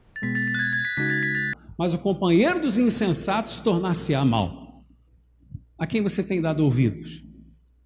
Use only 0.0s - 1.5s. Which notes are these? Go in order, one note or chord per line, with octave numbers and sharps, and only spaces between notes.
A6
B2 G#3 B3 B6
A6
A6
F#6
G#6
G#6
B6
C#3 G#3 D#4 F#4 B6
A6
B6
A6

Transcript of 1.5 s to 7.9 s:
Mas o companheiro dos insensatos tornar-se-á mal. A quem você tem dado ouvidos?